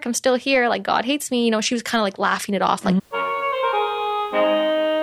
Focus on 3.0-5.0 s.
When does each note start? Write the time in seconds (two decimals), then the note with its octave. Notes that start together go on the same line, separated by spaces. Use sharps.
3.13 A#4 C#5
3.42 C#5
3.52 C5
3.63 A#4
3.73 G#4
4.33 G#3 C4 D#4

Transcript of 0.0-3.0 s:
I'm still here. Like God hates me. You know, she was kind of like laughing it off like mm-hmm.